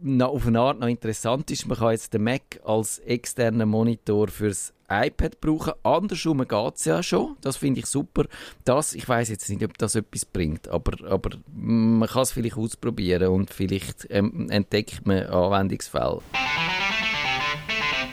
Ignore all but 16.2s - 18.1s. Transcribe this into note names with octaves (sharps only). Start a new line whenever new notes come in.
C3
D3
E3
F#3
G3
A3
A3
D3
C3
D3
A3
D3
C3